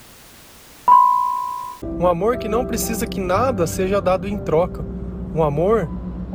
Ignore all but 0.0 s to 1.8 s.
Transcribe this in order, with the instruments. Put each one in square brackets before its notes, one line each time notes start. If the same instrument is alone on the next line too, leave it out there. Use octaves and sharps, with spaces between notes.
[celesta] B5 C6